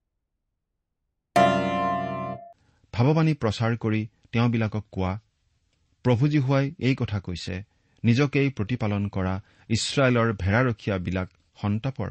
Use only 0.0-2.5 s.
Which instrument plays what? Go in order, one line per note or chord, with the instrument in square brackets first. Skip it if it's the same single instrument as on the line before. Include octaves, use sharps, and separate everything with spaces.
[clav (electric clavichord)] C2 F#2 [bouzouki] F4 [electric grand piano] D5 E5 [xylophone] F5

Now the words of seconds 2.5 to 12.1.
ভাৱবাণী প্ৰচাৰ কৰি তেওঁবিলাকক কোৱা প্ৰভু জীহুৱাই এই কথা কৈছে নিজকেই প্ৰতিপালন কৰা ইছৰাইলৰ ভেড়াৰখীয়াবিলাক সন্তাপৰ